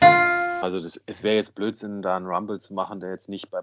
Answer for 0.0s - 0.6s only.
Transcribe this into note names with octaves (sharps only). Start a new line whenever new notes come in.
F4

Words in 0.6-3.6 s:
Also das, es wäre jetzt Blödsinn, da einen Rumble zu machen, der jetzt nicht bei